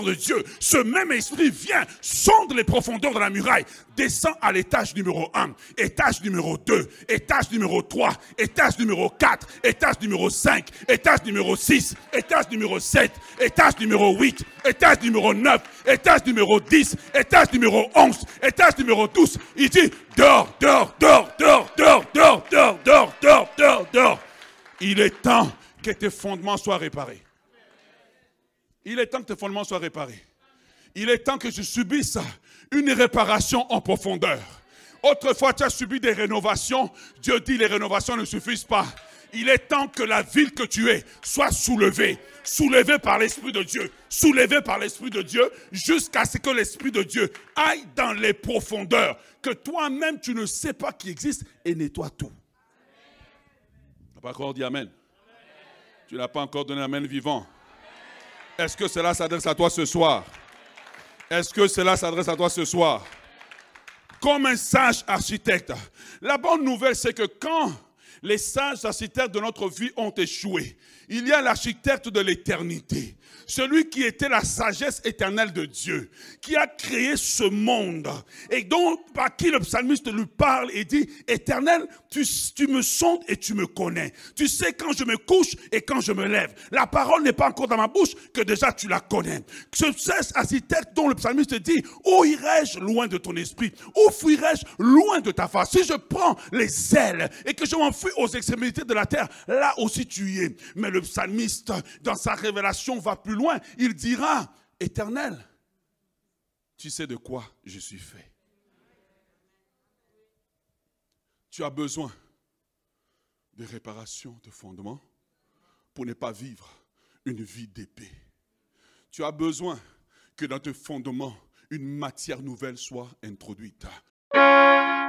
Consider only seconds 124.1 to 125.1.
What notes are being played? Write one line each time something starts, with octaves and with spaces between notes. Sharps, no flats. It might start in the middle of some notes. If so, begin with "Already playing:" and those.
C#4 F4 C#5